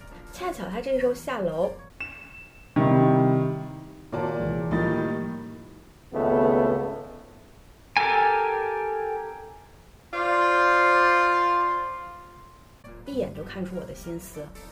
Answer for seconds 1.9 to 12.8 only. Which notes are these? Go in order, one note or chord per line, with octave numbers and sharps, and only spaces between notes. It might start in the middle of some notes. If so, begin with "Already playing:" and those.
E7
C3 D#3 G3 E4
A#2 D#3 F#4 A#4 C#5 D5 A5
C2 E3 G#3
A2 D#3 F3 G3 A#3 F4 D#5 A6
G#1 C#2 A3 B3
G4 A4 A#4 G#5
F4 C5 D5 C6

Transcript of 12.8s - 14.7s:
一眼就看出我的心思，